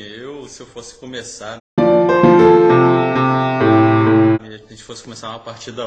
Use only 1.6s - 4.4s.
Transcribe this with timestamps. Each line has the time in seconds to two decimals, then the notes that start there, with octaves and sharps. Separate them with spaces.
1.78 F3 D5
2.09 C5
2.23 F3
2.39 A4
2.69 C3
3.15 C3
3.60 A2 G4
4.06 A2